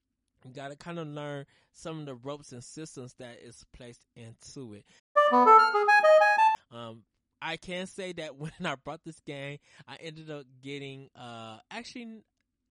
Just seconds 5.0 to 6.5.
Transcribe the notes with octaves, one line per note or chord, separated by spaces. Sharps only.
D5
B3
A4
F6
G#4
G#5
D#5
G#5
A5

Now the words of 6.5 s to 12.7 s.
Um, I can say that when I brought this game, I ended up getting, uh, actually,